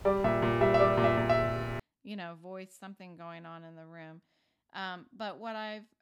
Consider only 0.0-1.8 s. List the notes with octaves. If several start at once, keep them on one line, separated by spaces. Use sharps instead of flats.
G3 D5
A#2 E5
A#2
G3 E5
E5
G3 D5
A#2
E5
A#2
E5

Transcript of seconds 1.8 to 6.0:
you know, voice something going on in the room. Um, but what I've